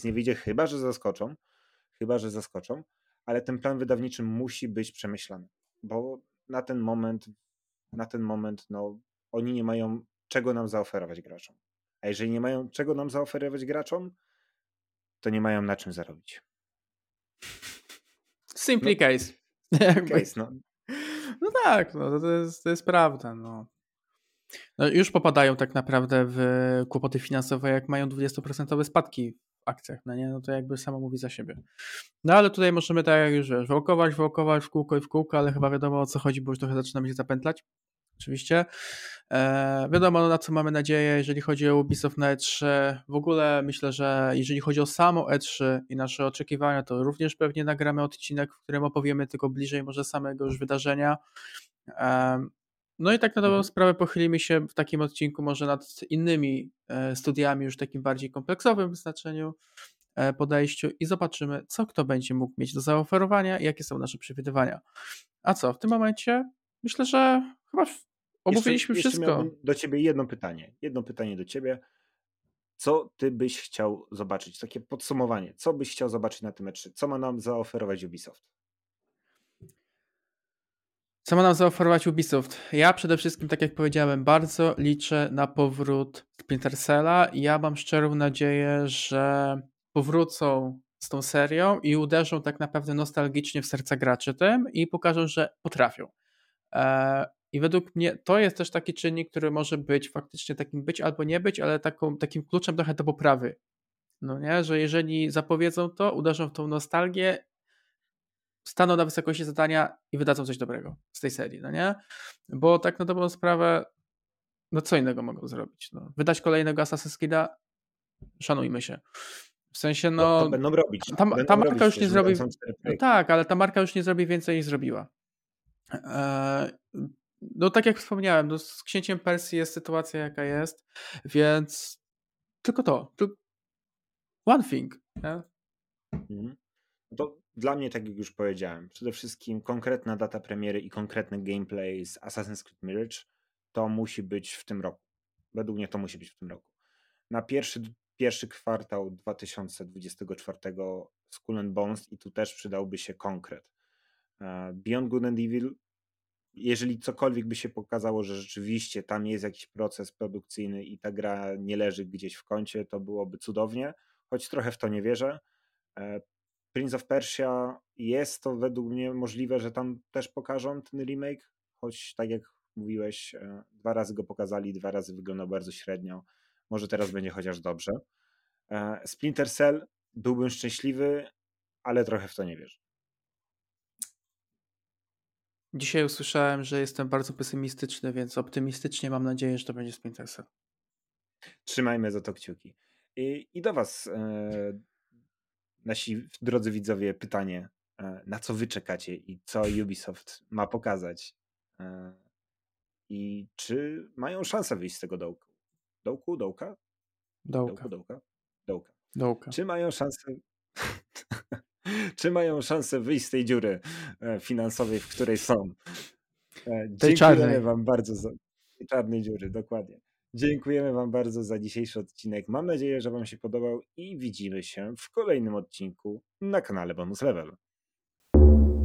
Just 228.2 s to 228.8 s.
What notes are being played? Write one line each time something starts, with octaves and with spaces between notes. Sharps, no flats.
D2